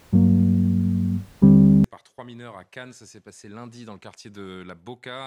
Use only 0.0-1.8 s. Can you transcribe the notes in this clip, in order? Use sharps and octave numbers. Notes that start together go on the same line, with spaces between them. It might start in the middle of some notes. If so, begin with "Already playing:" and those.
G2 F#3 A#3
D#2 D3 G3 C4